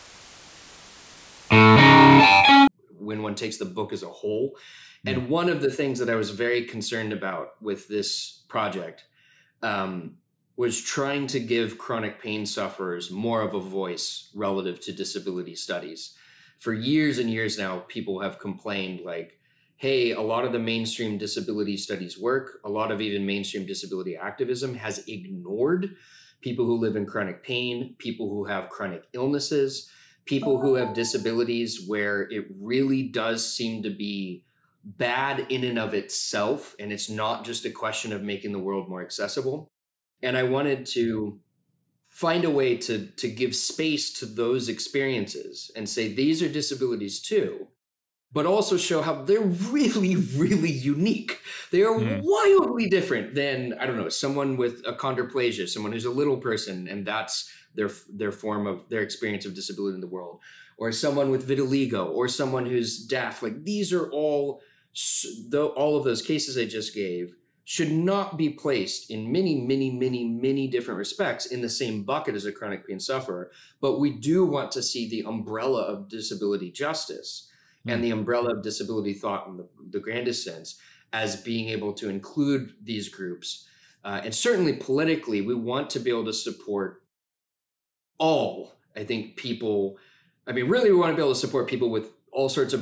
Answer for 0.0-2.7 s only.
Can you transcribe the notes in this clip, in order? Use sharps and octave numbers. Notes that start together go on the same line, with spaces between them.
A2
C#3 D#4
G5 A5
C#4 G#5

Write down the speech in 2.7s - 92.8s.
when one takes the book as a whole. And one of the things that I was very concerned about with this project um, was trying to give chronic pain sufferers more of a voice relative to disability studies for years and years now, people have complained like, hey, a lot of the mainstream disability studies work, a lot of even mainstream disability activism has ignored people who live in chronic pain, people who have chronic illnesses, people who have disabilities where it really does seem to be bad in and of itself. And it's not just a question of making the world more accessible. And I wanted to find a way to to give space to those experiences and say these are disabilities too but also show how they're really really unique they are mm. wildly different than i don't know someone with achondroplasia someone who's a little person and that's their their form of their experience of disability in the world or someone with vitiligo or someone who's deaf like these are all the, all of those cases i just gave should not be placed in many, many, many, many different respects in the same bucket as a chronic pain sufferer. But we do want to see the umbrella of disability justice mm-hmm. and the umbrella of disability thought in the, the, grandest sense as being able to include these groups. Uh, and certainly politically, we want to be able to support all, I think, people. I mean, really, we want to be able to support people with all sorts of